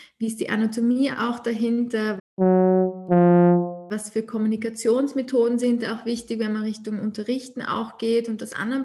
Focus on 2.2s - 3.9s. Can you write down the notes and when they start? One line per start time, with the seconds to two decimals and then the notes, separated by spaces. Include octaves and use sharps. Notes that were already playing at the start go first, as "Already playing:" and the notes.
2.40 F#3
3.10 F3